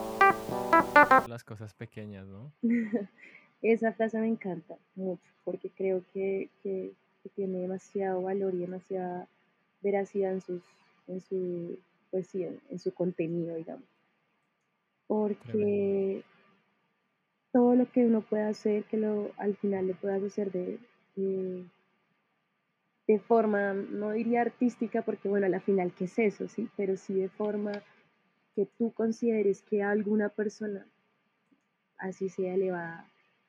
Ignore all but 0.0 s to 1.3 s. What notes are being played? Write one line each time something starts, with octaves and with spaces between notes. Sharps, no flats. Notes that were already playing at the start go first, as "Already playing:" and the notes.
Already playing: A2 G3
G4
B2 G3
E4
D4
C4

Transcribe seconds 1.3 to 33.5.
las cosas pequeñas, ¿no? Esa frase me encanta mucho porque creo que, que, tiene demasiado valor y demasiada veracidad en, sus, en, su, pues en, su contenido, digamos. Porque todo lo que uno puede hacer, que lo, al final lo puedas hacer de, de, forma, no diría artística, porque bueno, al final, ¿qué es eso? Sí, pero sí de forma que tú consideres que alguna persona, así sea, le va